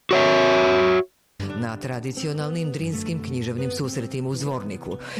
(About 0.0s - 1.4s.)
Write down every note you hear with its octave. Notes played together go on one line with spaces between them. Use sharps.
F#4 C#5 E5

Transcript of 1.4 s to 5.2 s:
na tradicionalnim drinskim književnim susretima u Zvorniku.